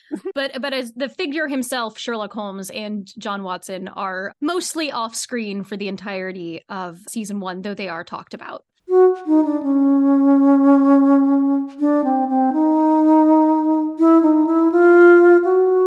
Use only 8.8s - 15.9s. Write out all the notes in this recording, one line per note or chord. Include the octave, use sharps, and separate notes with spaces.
F#4
D#4
D4
C#4
D4
C4
C4
D#4
E4
D#4
E4
F4
F#4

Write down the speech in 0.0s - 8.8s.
but but as the figure himself, Sherlock Holmes and John Watson are mostly off screen for the entirety of season one, though they are talked about